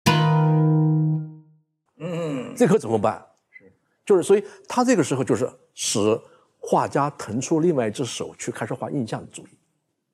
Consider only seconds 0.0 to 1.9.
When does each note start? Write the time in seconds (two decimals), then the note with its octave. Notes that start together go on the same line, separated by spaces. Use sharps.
0.06 D#3 F4 B4